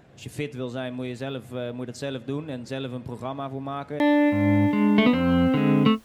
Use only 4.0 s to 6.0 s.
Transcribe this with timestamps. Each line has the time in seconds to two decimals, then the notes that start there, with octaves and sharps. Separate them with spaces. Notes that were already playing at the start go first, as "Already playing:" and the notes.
Already playing: D4
4.32 G#2
4.73 G#3
4.98 A3
5.06 B3
5.13 F2 C4
5.54 D3 G#3
5.86 A3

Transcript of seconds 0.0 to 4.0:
Als je fit wil zijn, moet je, zelf, eh, moet je dat zelf doen en zelf een programma voor maken.